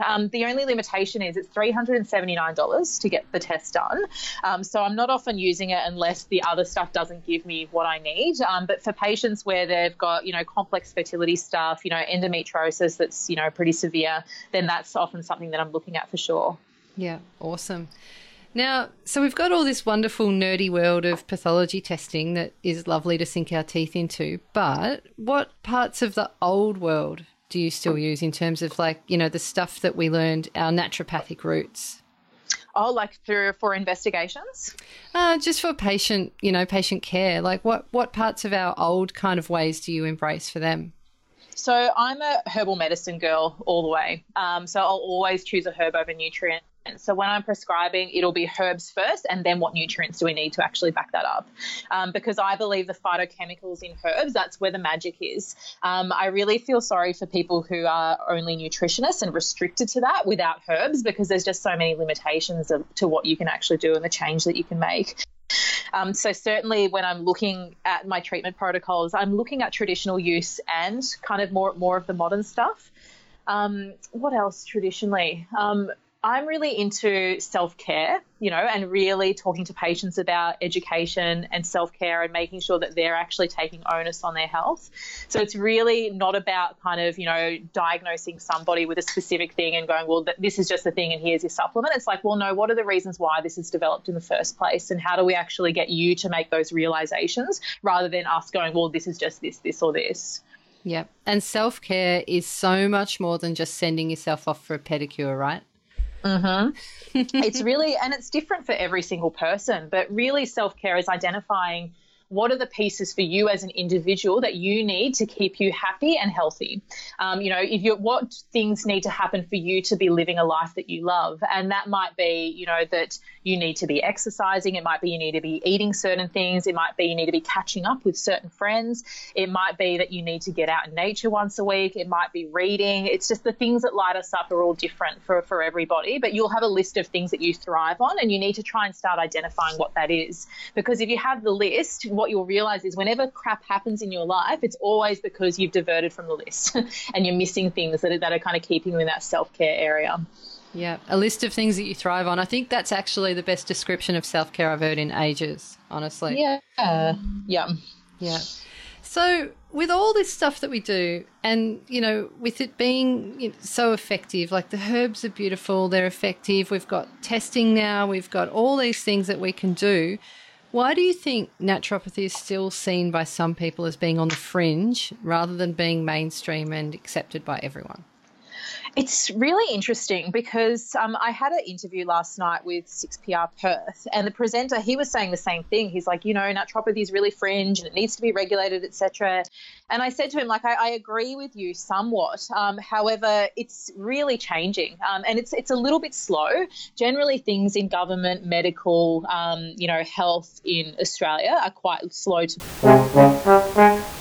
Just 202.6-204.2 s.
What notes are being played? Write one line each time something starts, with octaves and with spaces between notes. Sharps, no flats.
C3 G#3
C#3 G#3
G3
G#3